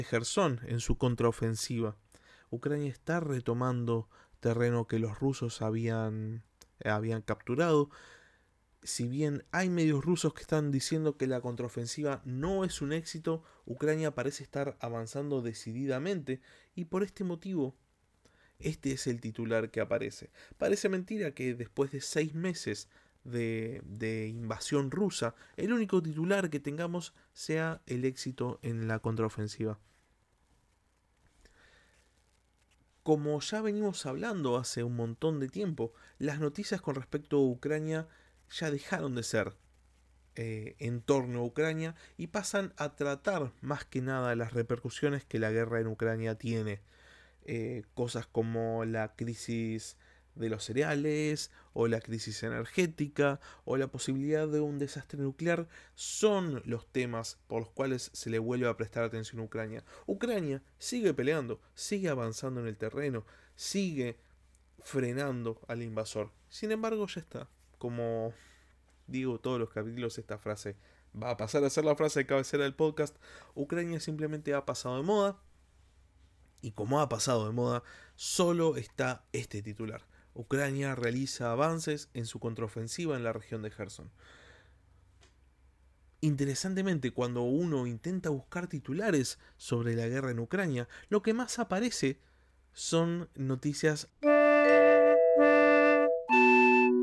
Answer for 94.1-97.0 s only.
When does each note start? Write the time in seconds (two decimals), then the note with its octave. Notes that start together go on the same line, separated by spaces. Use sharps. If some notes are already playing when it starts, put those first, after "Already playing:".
94.23 D4 D5 E5
94.65 B4 E5
95.37 D4
96.29 B3 F#4 A5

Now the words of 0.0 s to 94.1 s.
Gerson, en su contraofensiva. Ucrania está retomando terreno que los rusos habían, habían capturado si bien hay medios rusos que están diciendo que la contraofensiva no es un éxito, Ucrania parece estar avanzando decididamente y por este motivo este es el titular que aparece. Parece mentira que después de seis meses de, de, invasión rusa, el único titular que tengamos sea el éxito en la contraofensiva. Como ya venimos hablando hace un montón de tiempo, las noticias con respecto a Ucrania ya dejaron de ser eh, en torno a Ucrania y pasan a tratar más que nada las repercusiones que la guerra en Ucrania tiene. Eh, cosas como la crisis de los cereales o la crisis energética o la posibilidad de un desastre nuclear son los temas por los cuales se le vuelve a prestar atención a Ucrania. Ucrania sigue peleando, sigue avanzando en el terreno, sigue frenando al invasor. Sin embargo, ya está como digo todos los capítulos, esta frase va a pasar a ser la frase de cabecera del podcast. Ucrania simplemente ha pasado de moda. Y como ha pasado de moda, solo está este titular. Ucrania realiza avances en su contraofensiva en la región de Gerson. Interesantemente, cuando uno intenta buscar titulares sobre la guerra en Ucrania, lo que más aparece son noticias